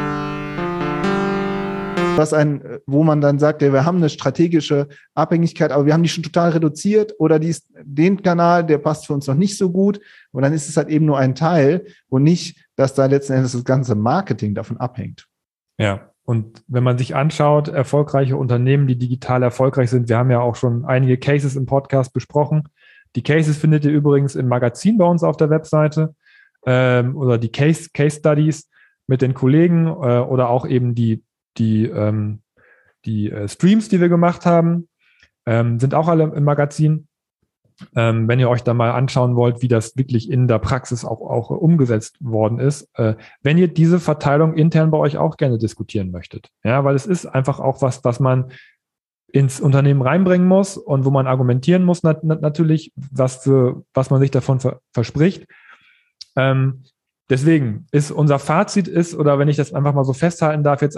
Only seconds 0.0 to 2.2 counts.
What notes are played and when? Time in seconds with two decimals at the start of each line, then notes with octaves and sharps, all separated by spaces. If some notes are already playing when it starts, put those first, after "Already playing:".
Already playing: D3 G3
0.58 F3
0.81 D3
1.04 G3
1.97 F3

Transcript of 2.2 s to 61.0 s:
was ein, wo man dann sagt, ja, wir haben eine strategische Abhängigkeit, aber wir haben die schon total reduziert oder die ist, den Kanal, der passt für uns noch nicht so gut. Und dann ist es halt eben nur ein Teil und nicht, dass da letzten Endes das ganze Marketing davon abhängt. Ja. Und wenn man sich anschaut, erfolgreiche Unternehmen, die digital erfolgreich sind, wir haben ja auch schon einige Cases im Podcast besprochen, die Cases findet ihr übrigens im Magazin bei uns auf der Webseite ähm, oder die Case, Case Studies mit den Kollegen äh, oder auch eben die, die, ähm, die äh, Streams, die wir gemacht haben, ähm, sind auch alle im Magazin. Ähm, wenn ihr euch da mal anschauen wollt, wie das wirklich in der Praxis auch, auch umgesetzt worden ist, äh, wenn ihr diese Verteilung intern bei euch auch gerne diskutieren möchtet. Ja, weil es ist einfach auch was, was man ins Unternehmen reinbringen muss und wo man argumentieren muss nat natürlich, was was man sich davon ver verspricht. Ähm, deswegen ist unser Fazit ist oder wenn ich das einfach mal so festhalten darf jetzt